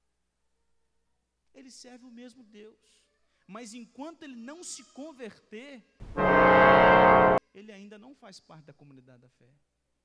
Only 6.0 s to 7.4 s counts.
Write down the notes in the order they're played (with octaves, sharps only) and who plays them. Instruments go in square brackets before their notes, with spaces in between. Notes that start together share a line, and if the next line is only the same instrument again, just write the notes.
[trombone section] B1 F#2 C#3 A3 C5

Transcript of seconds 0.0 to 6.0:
Ele serve o mesmo Deus. Mas enquanto ele não se converter,